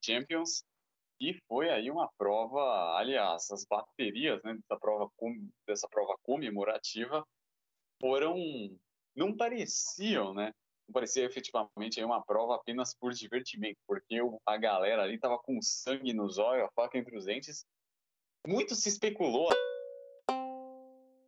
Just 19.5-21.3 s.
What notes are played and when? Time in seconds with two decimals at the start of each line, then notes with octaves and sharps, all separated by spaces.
19.51 B4 C#5
20.29 C4